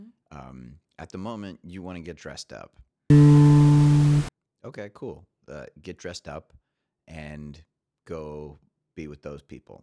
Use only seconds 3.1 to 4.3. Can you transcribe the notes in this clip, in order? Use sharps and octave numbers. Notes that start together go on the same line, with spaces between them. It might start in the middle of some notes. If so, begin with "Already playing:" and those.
Already playing: D3